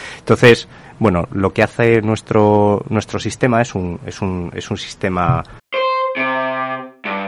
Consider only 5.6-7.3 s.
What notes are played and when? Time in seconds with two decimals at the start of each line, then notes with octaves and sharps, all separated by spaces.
5.74 C5
6.17 C3
7.05 G2